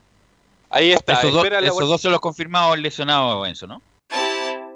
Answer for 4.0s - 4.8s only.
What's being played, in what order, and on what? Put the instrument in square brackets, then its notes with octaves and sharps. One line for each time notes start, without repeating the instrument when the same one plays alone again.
[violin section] C4 E4 G4 A5